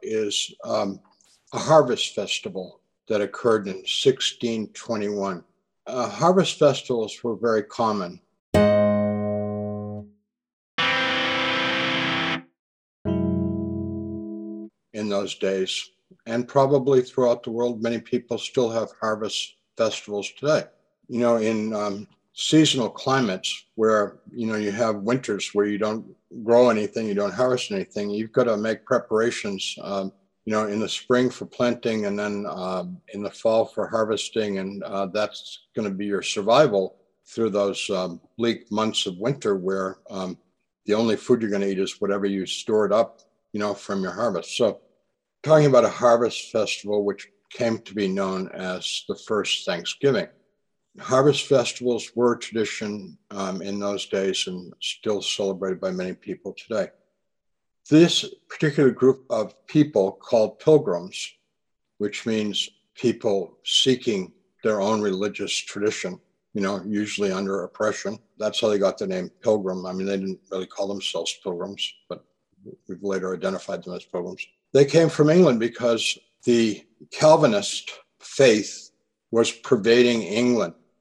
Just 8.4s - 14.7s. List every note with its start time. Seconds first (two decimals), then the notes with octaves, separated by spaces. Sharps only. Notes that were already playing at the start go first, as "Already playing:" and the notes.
8.54 G#2 G#3 C5 D#5 F#5
10.79 E3 C4
13.05 F#2 C3 F#3 G#3 E4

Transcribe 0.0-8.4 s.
is um, a harvest festival that occurred in 1621. Uh, harvest festivals were very common